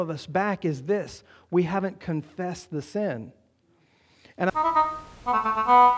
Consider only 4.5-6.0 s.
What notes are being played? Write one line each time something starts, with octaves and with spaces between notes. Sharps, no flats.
D#4
E4
D#4
B3
A3
A3
A3
B3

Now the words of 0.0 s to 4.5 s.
of us back is this we haven't confessed the sin. And